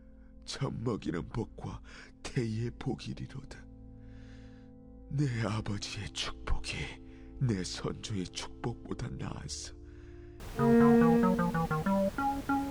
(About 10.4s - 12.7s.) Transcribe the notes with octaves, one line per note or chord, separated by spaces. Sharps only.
C#3 A#3
D3
E3
F#3
F3
E3
D#3
G3
C#4
C#4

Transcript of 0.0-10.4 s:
젖먹이는 복과 태의 복이리로다. 내 아버지의 축복이 내 선조의 축복보다 나아서